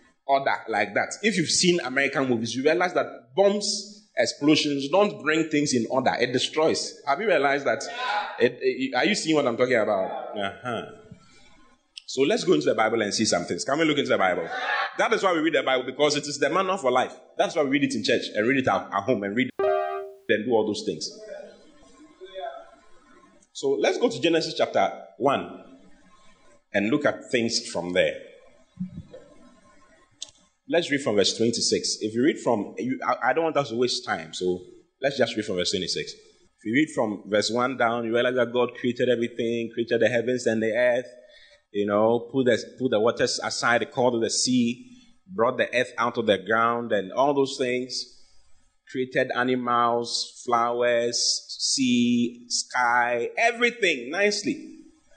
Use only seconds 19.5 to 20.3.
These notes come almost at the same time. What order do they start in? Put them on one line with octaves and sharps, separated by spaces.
G4 D#5 F5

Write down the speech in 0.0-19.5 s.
order like that. If you've seen American movies, you realize that bombs, explosions don't bring things in order. It destroys. Have you realized that? It, it, are you seeing what I'm talking about? Uh-huh. So let's go into the Bible and see some things. Can we look into the Bible? That is why we read the Bible because it is the manual for life. That's why we read it in church and read it at, at home and read